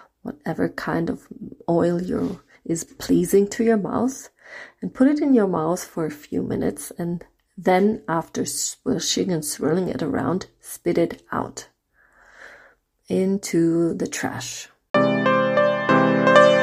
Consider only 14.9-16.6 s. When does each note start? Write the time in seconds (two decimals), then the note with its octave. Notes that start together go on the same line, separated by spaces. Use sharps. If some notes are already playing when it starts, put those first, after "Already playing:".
14.94 C3 E3 G#3 C4 D5
15.26 C5
15.57 D5
15.89 C3 E3 G#3 C4 C5
16.27 C5
16.36 D5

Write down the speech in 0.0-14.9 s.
whatever kind of oil you is pleasing to your mouth, and put it in your mouth for a few minutes. And then, after swishing and swirling it around, spit it out into the trash.